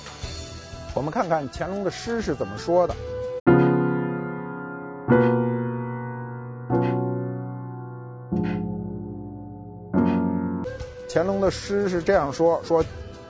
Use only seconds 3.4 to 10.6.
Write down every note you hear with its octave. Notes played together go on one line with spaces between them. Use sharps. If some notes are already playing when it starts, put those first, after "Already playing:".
C#3 F3 B3 F4
B2 A#3 F4 B4
B2 F#3 C#4 F4 B4
A#1 G#2 F3
F#2 F3 A#3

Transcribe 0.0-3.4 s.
我们看看乾隆的诗是怎么说的。